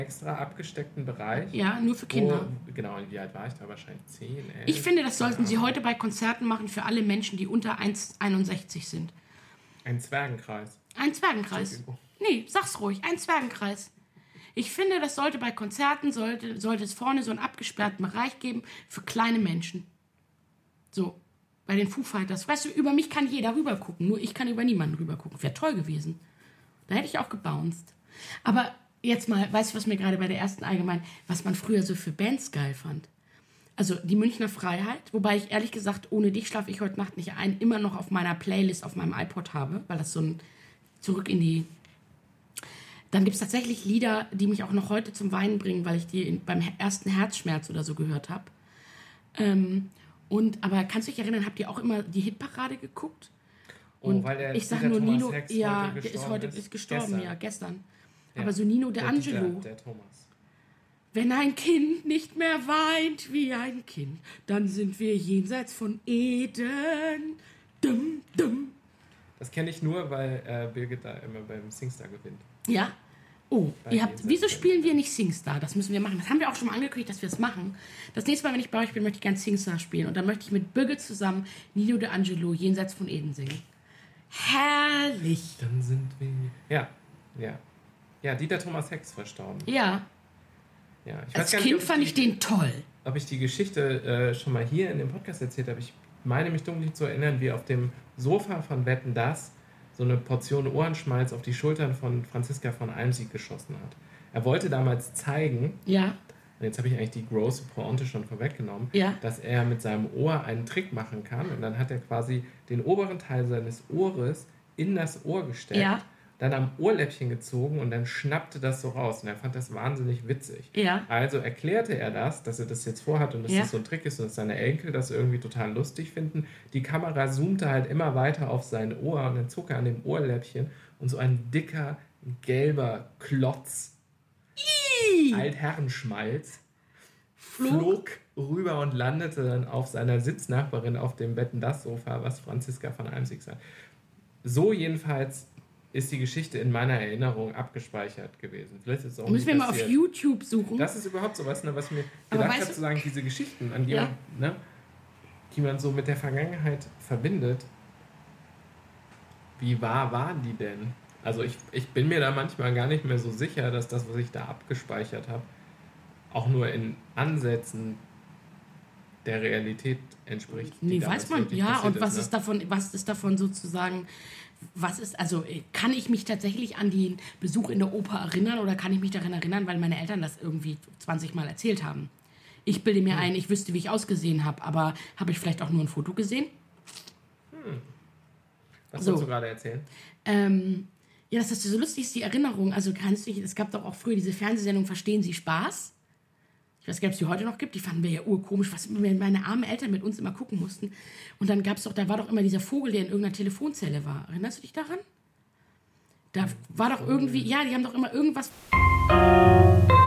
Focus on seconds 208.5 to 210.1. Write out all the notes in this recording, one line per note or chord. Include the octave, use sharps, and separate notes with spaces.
C2 F2 C6
F#3 F4 D#5
F#2 A2 E3
C5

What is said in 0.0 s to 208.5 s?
extra abgesteckten Bereich. Ja, nur für Kinder. Wo, genau, und wie alt war ich da? Wahrscheinlich 10, 11. Ich finde, das sollten sie heute bei Konzerten machen für alle Menschen, die unter 1,61 sind. Ein Zwergenkreis. Ein Zwergenkreis. Nee, sag's ruhig, ein Zwergenkreis. Ich finde, das sollte bei Konzerten, sollte, sollte es vorne so einen abgesperrten Bereich geben für kleine Menschen. So, bei den Foo Fighters. Weißt du, über mich kann jeder rüber gucken, nur ich kann über niemanden rüber gucken. Wäre toll gewesen. Da hätte ich auch gebounced. Aber jetzt mal, weißt du, was mir gerade bei der ersten allgemein, was man früher so für Bands geil fand? Also die Münchner Freiheit, wobei ich ehrlich gesagt, ohne dich schlafe ich heute Nacht nicht ein, immer noch auf meiner Playlist auf meinem iPod habe, weil das so ein zurück in die. Dann gibt es tatsächlich Lieder, die mich auch noch heute zum Weinen bringen, weil ich die in, beim ersten Herzschmerz oder so gehört habe. Ähm, und aber kannst du dich erinnern, habt ihr auch immer die Hitparade geguckt? Oh, Und weil der ich sag Dieter nur Thomas Nino, Hex ja, der ist gestorben heute ist. ist gestorben, Gestern. ja, gestern. Ja. Aber so Nino de Der Angelo. Dieter, der Thomas. Wenn ein Kind nicht mehr weint wie ein Kind, dann sind wir jenseits von Eden. Dum, dum. Das kenne ich nur, weil äh, Birgit da immer beim Singstar gewinnt. Ja. Oh, ihr habt, wieso spielen wir nicht Singstar? Das müssen wir machen. Das haben wir auch schon mal angekündigt, dass wir es machen. Das nächste Mal, wenn ich bei euch bin, möchte ich gerne Singstar spielen. Und dann möchte ich mit Birgit zusammen Nino de Angelo jenseits von Eden singen. Herrlich. Dann sind wir. Ja, ja. Ja, Dieter Thomas Hex verstorben. Ja, Ja, ich als nicht, Kind ob fand die- ich den toll. ob ich die Geschichte äh, schon mal hier in dem Podcast erzählt habe. Ich meine mich dunkel zu erinnern, wie auf dem Sofa von Wetten das so eine Portion Ohrenschmalz auf die Schultern von Franziska von Almsieg geschossen hat. Er wollte damals zeigen, Ja, und jetzt habe ich eigentlich die große Pointe schon vorweggenommen, Ja. dass er mit seinem Ohr einen Trick machen kann. Und dann hat er quasi den oberen Teil seines Ohres in das Ohr gesteckt, Ja. Dann am Ohrläppchen gezogen und dann schnappte das so raus. Und er fand das wahnsinnig witzig. ja. Also erklärte er das, dass er das jetzt vorhat und dass Ja. das so ein Trick ist und dass seine Enkel das irgendwie total lustig finden. Die Kamera zoomte halt immer weiter auf sein Ohr und dann zog er an dem Ohrläppchen und so ein dicker, gelber Klotz, Altherrenschmalz, flog rüber und landete dann auf seiner Sitznachbarin auf dem Betten das Sofa, was Franziska von Almsig sagt. So jedenfalls ist die Geschichte in meiner Erinnerung abgespeichert gewesen. Vielleicht ist es auch Müssen wir mal auf. YouTube suchen. Das ist überhaupt sowas, ne, was mir Aber gedacht hat, zu sagen, diese Geschichten, an die, Ja. man, ne, die man so mit der Vergangenheit verbindet. Wie wahr waren die denn? Also ich, ich bin mir da manchmal gar nicht mehr so sicher, dass das, was ich da abgespeichert habe, auch nur in Ansätzen der Realität entspricht. Nee, weiß man, ja, und was ne? ist davon, was ist davon sozusagen, was ist, also äh, kann ich mich tatsächlich an den Besuch in der Oper erinnern oder kann ich mich daran erinnern, weil meine Eltern das irgendwie 20 Mal erzählt haben? Ich bilde Hm. mir ein, ich wüsste, wie ich ausgesehen habe, aber habe ich vielleicht auch nur ein Foto gesehen? Was so. wolltest du gerade erzählen? Ähm, ja, das ist so lustig, ist die Erinnerung. Also kannst du, es gab doch auch früher diese Fernsehsendung Verstehen Sie Spaß? Ich weiß gar nicht, ob es die heute noch gibt. Die fanden wir ja urkomisch, was meine armen Eltern mit uns immer gucken mussten. Und dann gab es doch, da war doch immer dieser Vogel, der in irgendeiner Telefonzelle war. Erinnerst du dich daran? Da war doch irgendwie, ja, die haben doch immer, irgendwas